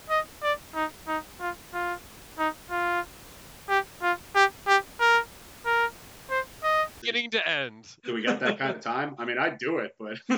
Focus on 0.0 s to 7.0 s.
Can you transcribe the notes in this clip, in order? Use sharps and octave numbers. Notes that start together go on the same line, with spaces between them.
D#5
D5
D#4
D#4
F4
F4
D#4
F4
G4
F4
G4
G4
A#4
A#4
C5
D#5